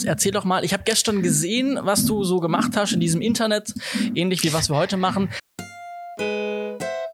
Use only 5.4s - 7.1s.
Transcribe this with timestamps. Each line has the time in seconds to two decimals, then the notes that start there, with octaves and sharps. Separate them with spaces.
5.59 F5
6.19 G#3 B4
6.80 C5 E5 F#5